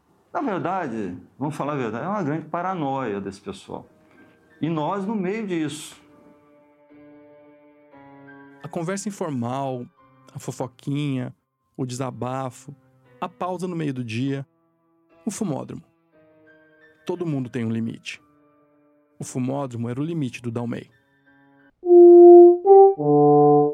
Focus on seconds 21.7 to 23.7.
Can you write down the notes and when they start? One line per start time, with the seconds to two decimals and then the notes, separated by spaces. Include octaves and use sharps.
21.85 F4
22.66 G4
22.99 D3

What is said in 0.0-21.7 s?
Na verdade, vamos falar a verdade, é uma grande paranoia desse pessoal. E nós no meio disso. A conversa informal, a fofoquinha, o desabafo, a pausa no meio do dia, o fumódromo. Todo mundo tem um limite. O fumódromo era o limite do Dalmei.